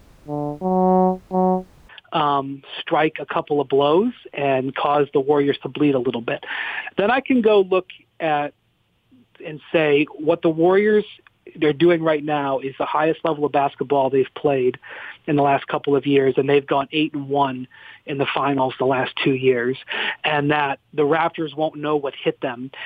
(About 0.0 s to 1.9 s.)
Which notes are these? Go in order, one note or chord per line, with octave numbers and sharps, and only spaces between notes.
D3
F#3
F#3